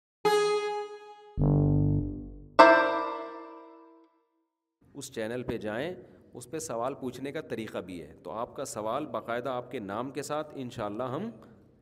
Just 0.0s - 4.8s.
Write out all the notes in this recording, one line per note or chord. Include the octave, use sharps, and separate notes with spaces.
G#4
G1
E4 A#4 C5 D5 E5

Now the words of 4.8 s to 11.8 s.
اس چینل پہ جائیں اس پہ سوال پوچھنے کا طریقہ بھی ہے تو آپ کا سوال باقاعدہ آپ کے نام کے ساتھ ان شاء اللہ ہم